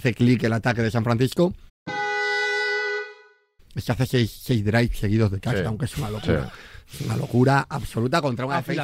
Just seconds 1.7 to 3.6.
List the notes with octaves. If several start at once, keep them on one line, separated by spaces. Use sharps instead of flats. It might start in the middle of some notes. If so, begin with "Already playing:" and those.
G#4 B4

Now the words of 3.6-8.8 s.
Se hace seis, seis drives seguidos de touchdown, Sí, que es una locura. Es una locura absoluta contra una A defensa.